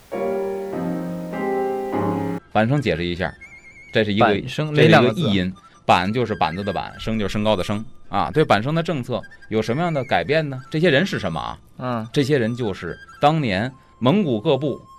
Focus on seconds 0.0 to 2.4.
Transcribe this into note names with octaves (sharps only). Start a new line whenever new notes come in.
G3 A#3 F4 A#4 C#5
F3 C4 D#4
G#3 C4 G4 C5
G#2 F3 G#3 C#4 G#4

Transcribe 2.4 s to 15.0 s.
板声解释一下，这是一个板声这是一哪两个字个译音，板就是板子的板，升就是升高的升啊。对板声的政策有什么样的改变呢？这些人是什么啊？嗯，这些人就是当年蒙古各部